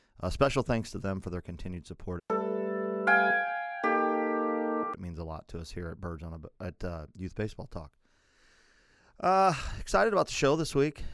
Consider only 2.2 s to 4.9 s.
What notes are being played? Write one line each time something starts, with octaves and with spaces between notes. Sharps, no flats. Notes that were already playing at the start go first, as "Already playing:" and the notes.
G3 A3 A4 B4
F5 G5 G#5
A#3 D#4 G4 A4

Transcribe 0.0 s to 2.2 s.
uh, special thanks to them for their continued support.